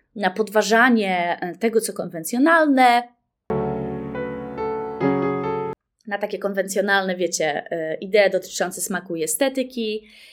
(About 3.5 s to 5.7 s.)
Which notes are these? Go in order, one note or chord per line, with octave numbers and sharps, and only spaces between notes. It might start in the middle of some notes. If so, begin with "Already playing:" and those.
Already playing: D2 C#3 F#3 A3 C#4 A4
B4
A4
C#3 F#3 C#4 G#4
G#4
A4